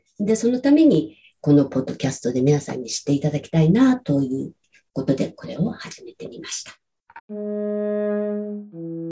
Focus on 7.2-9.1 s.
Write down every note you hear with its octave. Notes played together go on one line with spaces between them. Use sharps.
G#3
E3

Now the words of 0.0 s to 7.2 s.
で、そのために、このポッドキャストで皆さんに知っていただきたいなということで、これを始めてみました。